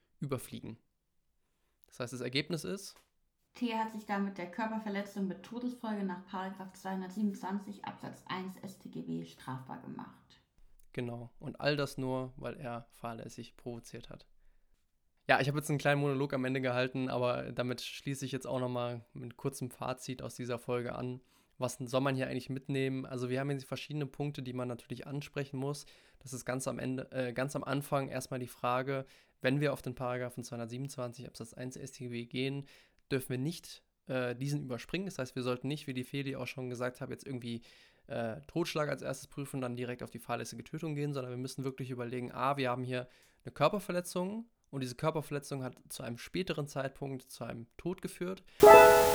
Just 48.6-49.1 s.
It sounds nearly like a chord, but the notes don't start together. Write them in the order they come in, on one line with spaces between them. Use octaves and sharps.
G#4 E5 A5 B4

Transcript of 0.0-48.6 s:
überfliegen. Das heißt, das Ergebnis ist. T hat sich damit der Körperverletzung mit Todesfolge nach 227 Absatz 1 StGB strafbar gemacht. Genau. Und all das nur, weil er fahrlässig provoziert hat. Ja, ich habe jetzt einen kleinen Monolog am Ende gehalten, aber damit schließe ich jetzt auch nochmal mit kurzem Fazit aus dieser Folge an was soll man hier eigentlich mitnehmen? Also wir haben hier verschiedene Punkte, die man natürlich ansprechen muss. Das ist ganz am Ende, äh, ganz am Anfang erstmal die Frage, wenn wir auf den Paragraphen 227 Absatz 1 StGB gehen, dürfen wir nicht äh, diesen überspringen. Das heißt, wir sollten nicht, wie die Feli auch schon gesagt hat, jetzt irgendwie äh, Totschlag als erstes prüfen und dann direkt auf die fahrlässige Tötung gehen, sondern wir müssen wirklich überlegen, a, wir haben hier eine Körperverletzung, und diese Körperverletzung hat zu einem späteren Zeitpunkt zu einem Tod geführt.